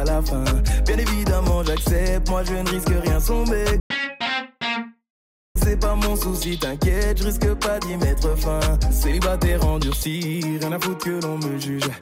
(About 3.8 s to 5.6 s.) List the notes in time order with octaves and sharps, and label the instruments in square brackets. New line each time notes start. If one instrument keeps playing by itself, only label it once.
[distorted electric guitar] C#4
A#3
C4
A#3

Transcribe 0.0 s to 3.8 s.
la fin. Bien évidemment, j'accepte, moi je ne risque rien. Son mec,